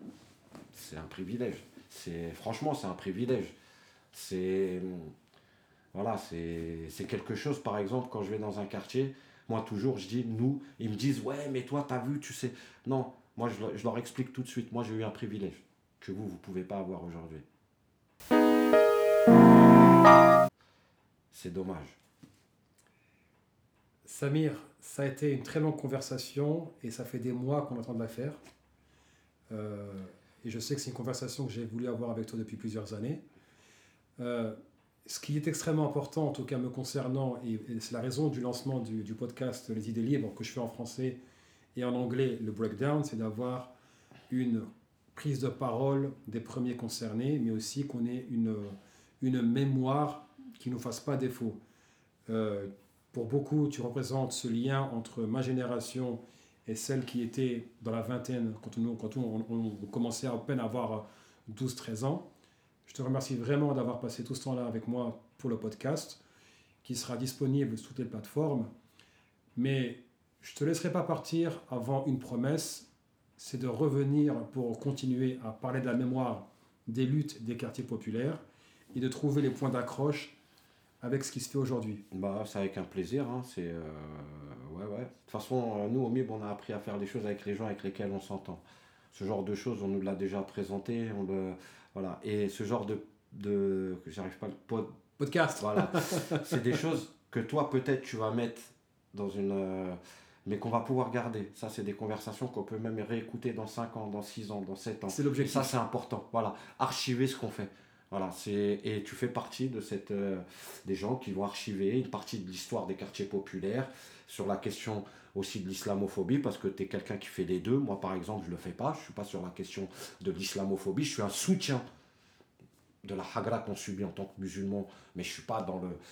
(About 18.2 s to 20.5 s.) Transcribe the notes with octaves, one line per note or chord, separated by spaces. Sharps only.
B3 D#4 G#4
G#4 A#4 D#5
C3 F#3 A#3 E4
D#5 F5 G#5 A#5 D6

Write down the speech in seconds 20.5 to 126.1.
C'est dommage. Samir, ça a été une très longue conversation et ça fait des mois qu'on attend de la faire. Euh, et je sais que c'est une conversation que j'ai voulu avoir avec toi depuis plusieurs années. Euh, ce qui est extrêmement important, en tout cas me concernant, et, c'est la raison du lancement du, du, podcast Les idées libres que je fais en français et en anglais, le breakdown, c'est d'avoir une prise de parole des premiers concernés, mais aussi qu'on ait une, une mémoire qui ne nous fasse pas défaut. Euh, pour beaucoup, tu représentes ce lien entre ma génération et celle qui était dans la vingtaine, quand on, quand on, on commençait à peine à avoir 12-13 ans. Je te remercie vraiment d'avoir passé tout ce temps-là avec moi pour le podcast, qui sera disponible sur toutes les plateformes. Mais je ne te laisserai pas partir avant une promesse, c'est de revenir pour continuer à parler de la mémoire des luttes des quartiers populaires et de trouver les points d'accroche avec ce qui se fait aujourd'hui. Bah, c'est avec un plaisir. Hein. C'est, euh, ouais, ouais. De toute façon, euh, nous, au MIB, on a appris à faire des choses avec les gens avec lesquels on s'entend. Ce genre de choses, on nous l'a déjà présenté. On le, voilà. Et ce genre de. de j'arrive pas pod, podcast. Voilà. c'est des choses que toi, peut-être, tu vas mettre dans une. Euh, mais qu'on va pouvoir garder. Ça, c'est des conversations qu'on peut même réécouter dans 5 ans, dans 6 ans, dans 7 ans. C'est l'objectif. ça, c'est important. Voilà. Archiver ce qu'on fait. Voilà, c'est et tu fais partie de cette euh, des gens qui vont archiver une partie de l'histoire des quartiers populaires sur la question aussi de l'islamophobie parce que tu es quelqu'un qui fait les deux. Moi par exemple, je le fais pas, je suis pas sur la question de l'islamophobie, je suis un soutien de la hagra qu'on subit en tant que musulman, mais je suis pas dans le